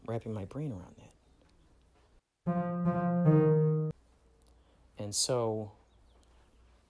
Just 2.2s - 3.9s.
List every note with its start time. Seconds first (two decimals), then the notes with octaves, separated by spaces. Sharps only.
2.47 F3
2.86 F3
3.25 D#3